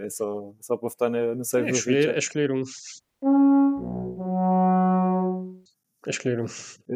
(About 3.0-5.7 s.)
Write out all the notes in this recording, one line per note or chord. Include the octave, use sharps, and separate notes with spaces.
C#4
B1
F#3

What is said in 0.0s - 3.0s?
é só, só para votar no, no save É do escolher, é escolher um.